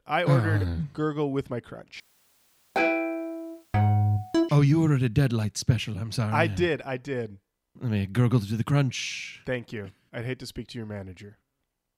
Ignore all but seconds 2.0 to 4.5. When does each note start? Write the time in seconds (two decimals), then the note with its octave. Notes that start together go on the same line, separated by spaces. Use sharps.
2.76 E4 B4 G5
3.74 G#2 F#5
4.34 E4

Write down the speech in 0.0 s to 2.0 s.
I ordered gurgle with my crunch.